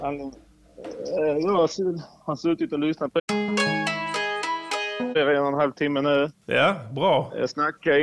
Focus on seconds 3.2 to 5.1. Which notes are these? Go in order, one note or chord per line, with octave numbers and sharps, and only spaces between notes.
G#3 G#4
G#3
C#5 G#5
D#3
E4
G#4 D#5
E4
G#4 D#5
B3